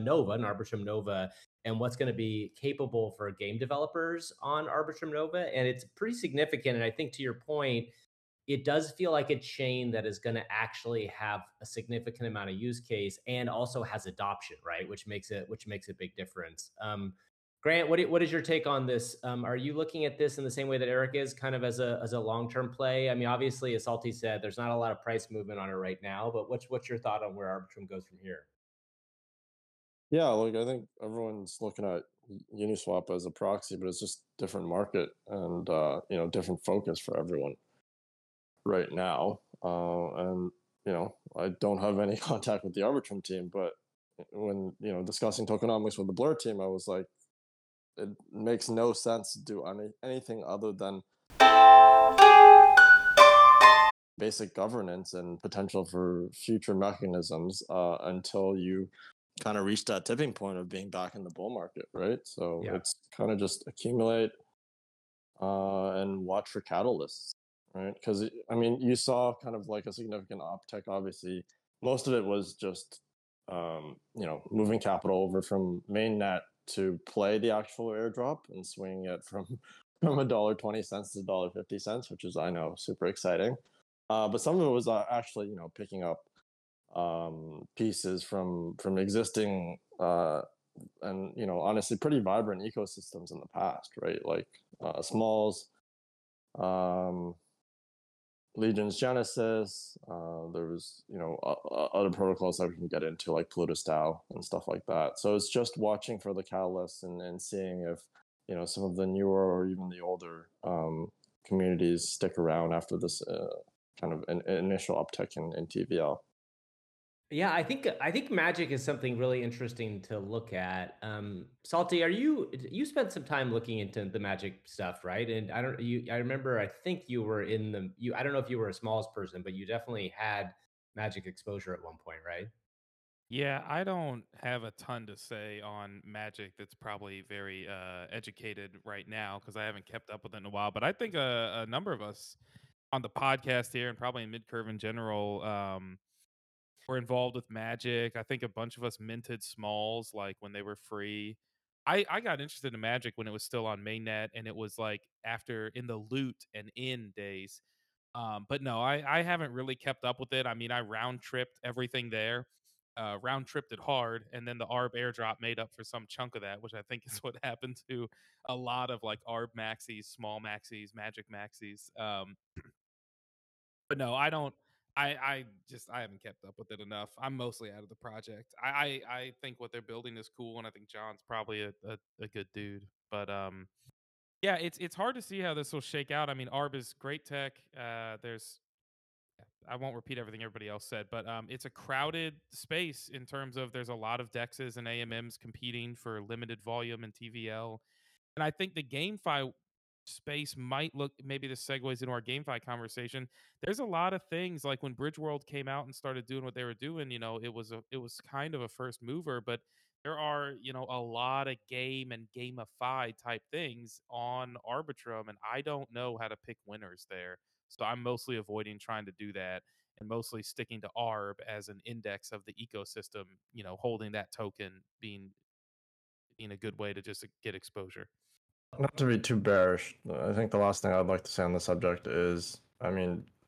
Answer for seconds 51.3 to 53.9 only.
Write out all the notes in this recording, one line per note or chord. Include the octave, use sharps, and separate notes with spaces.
C4 E4 A4 C5
G4 G#4
F#6
D5 E5 C6 D6
D#5 A5 C6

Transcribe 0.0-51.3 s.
Nova and Arbitrum Nova, and what's going to be capable for game developers on Arbitrum Nova, and it's pretty significant. And I think to your point, it does feel like a chain that is going to actually have a significant amount of use case and also has adoption, right? Which makes it which makes a big difference. Um, Grant, what what is your take on this? Um, are you looking at this in the same way that Eric is, kind of as a as a long term play? I mean, obviously, as Salty said, there's not a lot of price movement on it right now, but what's what's your thought on where Arbitrum goes from here? Yeah, like I think everyone's looking at Uniswap as a proxy, but it's just different market and uh, you know different focus for everyone right now. Uh, and you know, I don't have any contact with the Arbitrum team, but when you know discussing tokenomics with the Blur team, I was like, it makes no sense to do any anything other than